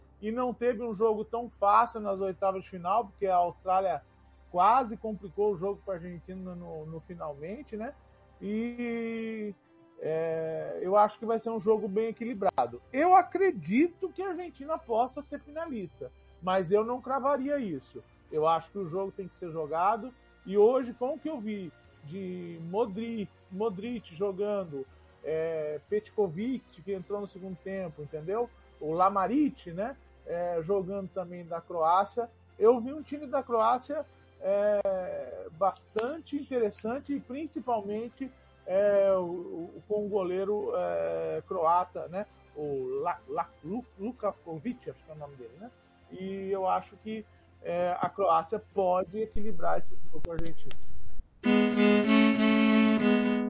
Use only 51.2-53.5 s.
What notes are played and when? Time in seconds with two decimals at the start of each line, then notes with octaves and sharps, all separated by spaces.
51.44 G#3 B3
51.76 G#3 B3
52.07 A3 C#4
52.38 A3 C#4
53.00 G#3 B3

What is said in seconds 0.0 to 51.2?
e não teve um jogo tão fácil nas oitavas de final, porque a Austrália quase complicou o jogo para a Argentina no, no, finalmente, né? E é, eu acho que vai ser um jogo bem equilibrado. Eu acredito que a Argentina possa ser finalista, mas eu não cravaria isso. Eu acho que o jogo tem que ser jogado e hoje, com o que eu vi de Modric, Modric jogando, é, Petkovic, que entrou no segundo tempo, entendeu? O Lamaric, né? É, jogando também da Croácia. Eu vi um time da Croácia é, bastante interessante e principalmente é, o, o, com o goleiro é, croata, né? O La, La, Lukakovic, acho que é o nome dele, né? E eu acho que é, a Croácia pode equilibrar esse jogo com a Argentina.